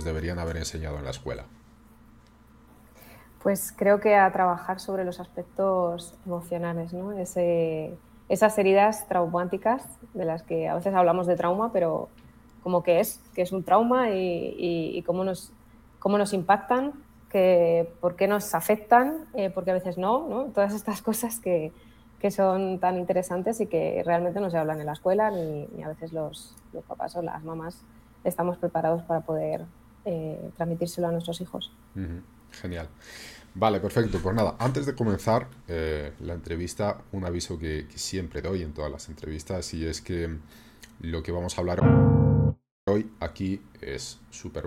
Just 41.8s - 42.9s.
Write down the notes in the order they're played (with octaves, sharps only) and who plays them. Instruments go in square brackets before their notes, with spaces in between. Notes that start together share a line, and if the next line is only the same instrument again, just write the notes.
[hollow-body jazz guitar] D2 G#2 C3 A#3